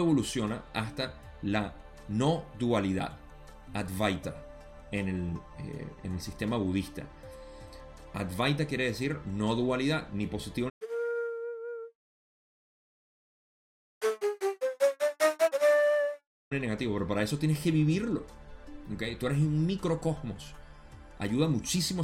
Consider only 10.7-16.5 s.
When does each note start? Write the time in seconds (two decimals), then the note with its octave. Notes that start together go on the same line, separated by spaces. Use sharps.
10.82 A4
10.88 A#4
14.02 A4
14.22 G#4
14.41 G4
14.62 C5
14.81 C#5
15.01 D5
15.20 D#5
15.40 E5
15.53 C#5
15.60 D5